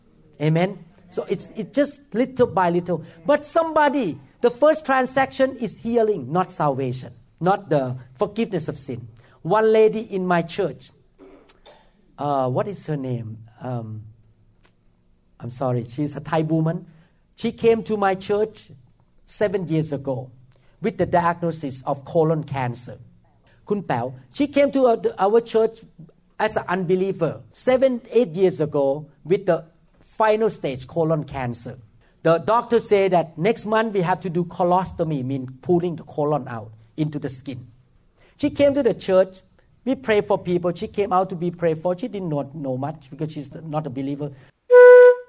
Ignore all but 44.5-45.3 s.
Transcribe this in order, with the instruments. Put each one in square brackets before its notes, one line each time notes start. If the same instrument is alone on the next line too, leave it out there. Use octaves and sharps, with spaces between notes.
[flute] B4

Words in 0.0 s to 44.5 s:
Amen. So it's, it's just little by little. But somebody, the first transaction is healing, not salvation, not the forgiveness of sin. One lady in my church, uh, what is her name? Um, I'm sorry, she's a Thai woman. She came to my church seven years ago with the diagnosis of colon cancer. Kun Pao, she came to our, our church as an unbeliever seven, eight years ago with the final stage colon cancer. The doctor said that next month we have to do colostomy, mean pulling the colon out into the skin. She came to the church. We pray for people. She came out to be prayed for. She did not know much because she's not a believer.